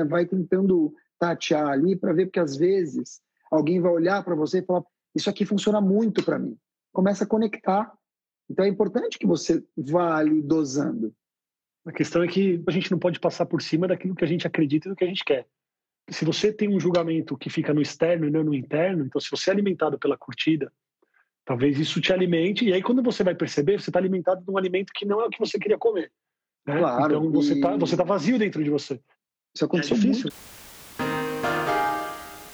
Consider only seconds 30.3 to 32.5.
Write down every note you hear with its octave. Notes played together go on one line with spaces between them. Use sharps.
D#3 C4
D#3 F4 D5 F6
D#4 G4 G#4 F5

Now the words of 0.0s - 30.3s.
Vai tentando tatear ali para ver, porque às vezes alguém vai olhar para você e falar: Isso aqui funciona muito para mim. Começa a conectar. Então é importante que você vá ali dosando. A questão é que a gente não pode passar por cima daquilo que a gente acredita e do que a gente quer. Se você tem um julgamento que fica no externo e não no interno, então se você é alimentado pela curtida, talvez isso te alimente, e aí quando você vai perceber, você está alimentado de um alimento que não é o que você queria comer. Né? Claro, então você está você tá vazio dentro de você. Isso aconteceu é difícil.